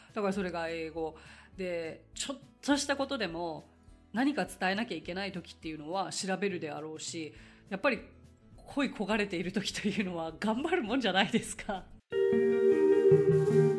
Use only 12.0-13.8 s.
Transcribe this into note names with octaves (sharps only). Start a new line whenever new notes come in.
G4 A#4
A#3
A#4
D#4
A#4
D#3
D#3 G4
G#4
A#3 G4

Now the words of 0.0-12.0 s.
だからそれが英語。で、ちょっとしたことでも何か伝えなきゃいけない時っていうのは調べるであろうし、やっぱり恋焦がれている時というのは頑張るもんじゃないですか。